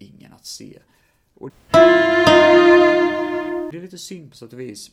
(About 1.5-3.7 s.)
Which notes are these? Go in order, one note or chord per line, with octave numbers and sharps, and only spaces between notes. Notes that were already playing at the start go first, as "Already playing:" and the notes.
E4 F4
D#4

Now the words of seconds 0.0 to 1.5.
ingen att se. Och